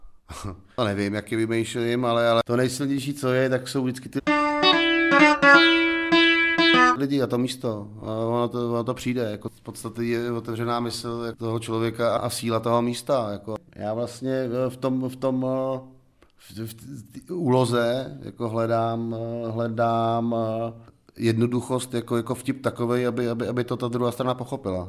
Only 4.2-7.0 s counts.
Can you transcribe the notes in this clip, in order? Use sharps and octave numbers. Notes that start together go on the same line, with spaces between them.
D4
F#4
E4
C#4
D4
C#4
E4
E4
E4
B3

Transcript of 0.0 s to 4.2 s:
To nevím, jak je vymýšlím, ale, ale to nejsilnější, co je, tak jsou vždycky ty